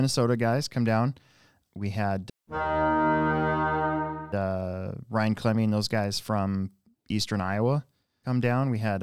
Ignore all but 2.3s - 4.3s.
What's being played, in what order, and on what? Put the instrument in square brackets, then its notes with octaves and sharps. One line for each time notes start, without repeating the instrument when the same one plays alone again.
[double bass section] D#2 [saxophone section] D#3 [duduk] D#4